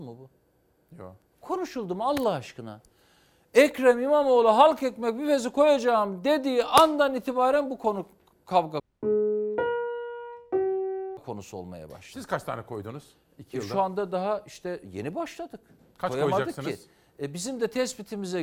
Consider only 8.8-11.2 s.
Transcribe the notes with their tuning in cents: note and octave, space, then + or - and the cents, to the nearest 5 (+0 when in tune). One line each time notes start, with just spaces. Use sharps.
G#3 +30
A#4 +35
G4 -45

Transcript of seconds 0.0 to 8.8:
mu bu? Yok. Konuşuldu mu Allah aşkına? Ekrem İmamoğlu halk ekmek büfesi koyacağım dediği andan itibaren bu konu kavga